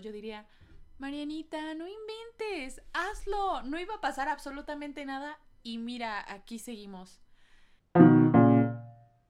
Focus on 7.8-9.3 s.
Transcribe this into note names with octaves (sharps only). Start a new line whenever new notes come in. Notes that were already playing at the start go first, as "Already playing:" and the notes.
F3
B2 D#3
A#2 C#3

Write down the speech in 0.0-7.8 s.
yo diría, Marianita, no inventes, hazlo, no iba a pasar absolutamente nada y mira, aquí seguimos.